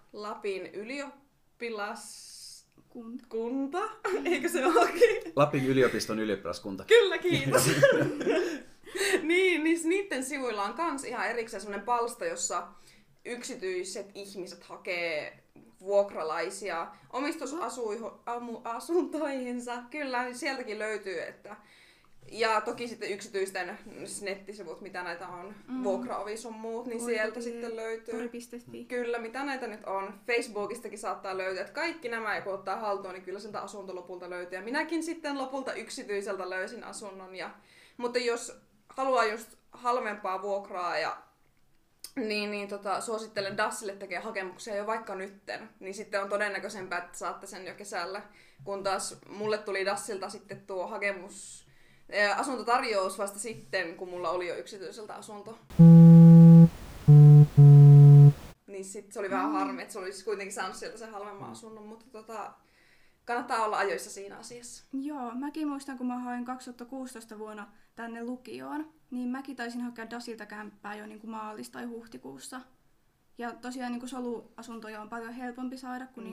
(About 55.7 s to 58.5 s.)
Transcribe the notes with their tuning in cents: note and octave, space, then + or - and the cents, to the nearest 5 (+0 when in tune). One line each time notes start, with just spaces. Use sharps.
E3 +15
D3 +5
D3 -40